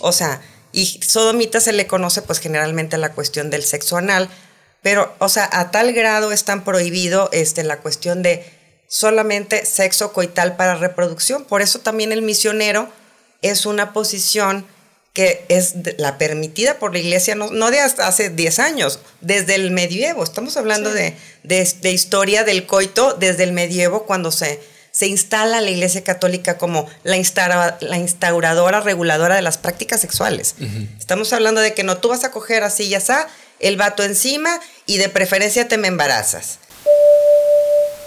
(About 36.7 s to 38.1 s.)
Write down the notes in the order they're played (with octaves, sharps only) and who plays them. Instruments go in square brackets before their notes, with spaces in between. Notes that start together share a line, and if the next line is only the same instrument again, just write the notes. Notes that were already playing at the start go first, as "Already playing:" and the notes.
[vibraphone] D5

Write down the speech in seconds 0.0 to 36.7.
O sea, y sodomita se le conoce pues generalmente a la cuestión del sexo anal, pero, o sea, a tal grado es tan prohibido este, la cuestión de solamente sexo coital para reproducción. Por eso también el misionero es una posición que es la permitida por la iglesia, no, de hasta hace 10 años, desde el medievo. Estamos hablando de, de, historia del coito desde el medievo, cuando se, se instala la iglesia católica como la, la instauradora, reguladora de las prácticas sexuales. Estamos hablando de que no tú vas a coger así y así, el vato encima y de preferencia te me embarazas.